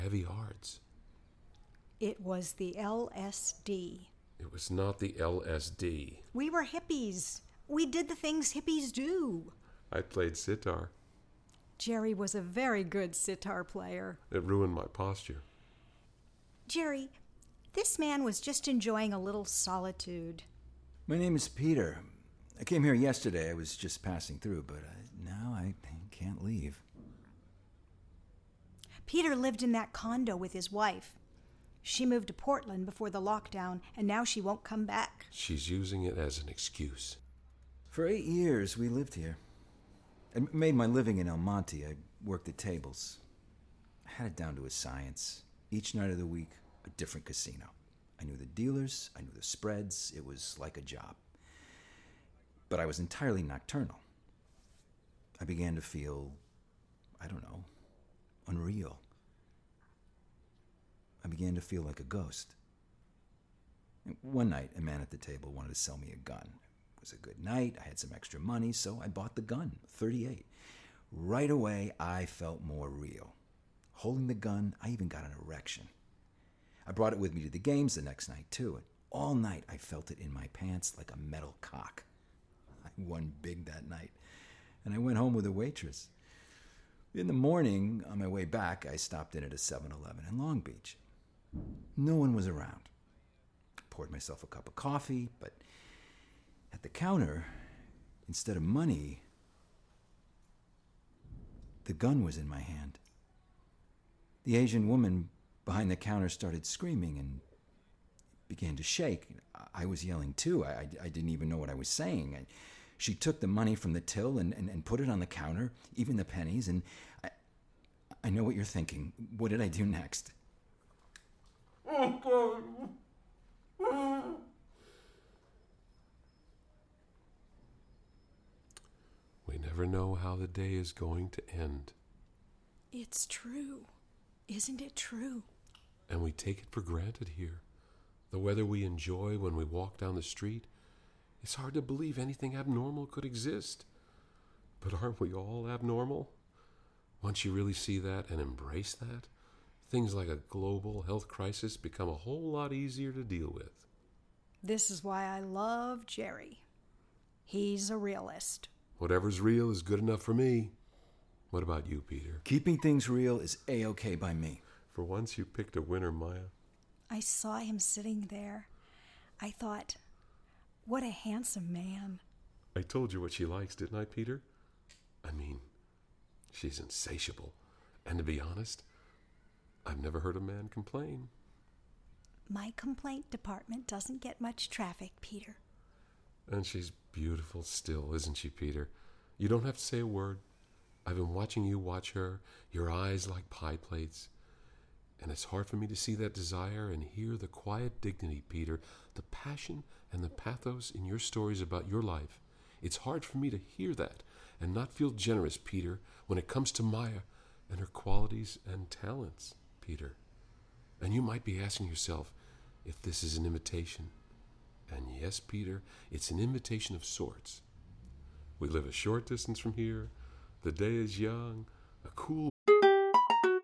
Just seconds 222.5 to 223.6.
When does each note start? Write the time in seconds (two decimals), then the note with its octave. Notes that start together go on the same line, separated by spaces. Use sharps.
222.68 G#4
222.82 G4
223.14 B5
223.30 A#5
223.43 F#4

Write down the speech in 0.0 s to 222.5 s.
heavy hearts? It was the LSD. It was not the LSD. We were hippies. We did the things hippies do. I played sitar. Jerry was a very good sitar player. It ruined my posture. Jerry, this man was just enjoying a little solitude. My name is Peter. I came here yesterday. I was just passing through, but uh, now I can't leave. Peter lived in that condo with his wife. She moved to Portland before the lockdown, and now she won't come back. She's using it as an excuse. For eight years, we lived here. I made my living in El Monte. I worked at tables. I had it down to a science. Each night of the week, a different casino. I knew the dealers, I knew the spreads. It was like a job. But I was entirely nocturnal. I began to feel, I don't know, unreal. I began to feel like a ghost. One night, a man at the table wanted to sell me a gun. It was a good night. I had some extra money, so I bought the gun, 38. Right away, I felt more real. Holding the gun, I even got an erection. I brought it with me to the games the next night, too, and all night I felt it in my pants like a metal cock. I won big that night, and I went home with a waitress. In the morning, on my way back, I stopped in at a 7 Eleven in Long Beach. No one was around. I poured myself a cup of coffee, but at the counter, instead of money, the gun was in my hand. The Asian woman behind the counter started screaming and began to shake. I was yelling too. I, I, I didn't even know what I was saying. I, she took the money from the till and, and, and put it on the counter, even the pennies, and I, I know what you're thinking. What did I do next? Oh, God. We never know how the day is going to end. It's true. Isn't it true? And we take it for granted here. The weather we enjoy when we walk down the street, it's hard to believe anything abnormal could exist. But aren't we all abnormal? Once you really see that and embrace that, things like a global health crisis become a whole lot easier to deal with. This is why I love Jerry. He's a realist. Whatever's real is good enough for me. What about you, Peter? Keeping things real is A OK by me. For once you picked a winner, Maya. I saw him sitting there. I thought, what a handsome man. I told you what she likes, didn't I, Peter? I mean, she's insatiable. And to be honest, I've never heard a man complain. My complaint department doesn't get much traffic, Peter. And she's beautiful still, isn't she, Peter? You don't have to say a word. I've been watching you watch her, your eyes like pie plates. And it's hard for me to see that desire and hear the quiet dignity, Peter, the passion and the pathos in your stories about your life. It's hard for me to hear that and not feel generous, Peter, when it comes to Maya and her qualities and talents, Peter. And you might be asking yourself if this is an invitation. And yes, Peter, it's an invitation of sorts. We live a short distance from here. The day is young, a cool